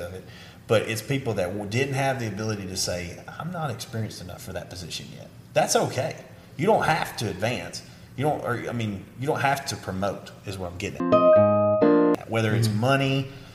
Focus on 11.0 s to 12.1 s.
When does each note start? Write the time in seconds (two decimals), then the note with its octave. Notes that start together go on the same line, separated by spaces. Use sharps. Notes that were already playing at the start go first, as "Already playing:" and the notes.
Already playing: F3 C4
11.12 D#5
11.36 G#2
11.81 F3 A#3 D4